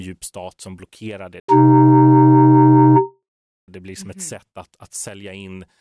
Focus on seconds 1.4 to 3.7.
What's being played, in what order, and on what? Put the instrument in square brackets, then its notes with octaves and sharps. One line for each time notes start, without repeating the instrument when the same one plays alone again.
[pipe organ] C3 D#4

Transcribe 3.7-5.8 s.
Det blir som ett sätt att, att sälja in